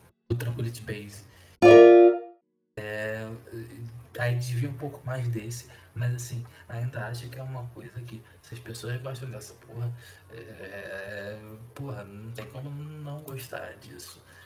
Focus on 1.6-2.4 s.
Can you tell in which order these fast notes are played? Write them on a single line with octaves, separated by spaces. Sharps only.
F4 D5 E5 A#4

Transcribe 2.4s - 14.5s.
É, aí devia um pouco mais desse, mas assim, ainda acho que é uma coisa que se as pessoas gostam dessa porra, é, porra, não tem como não gostar disso